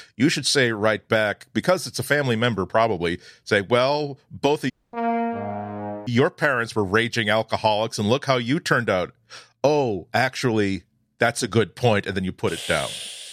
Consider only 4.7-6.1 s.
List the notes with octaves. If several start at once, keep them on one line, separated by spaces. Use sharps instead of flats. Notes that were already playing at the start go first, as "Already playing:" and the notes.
A#3
G#2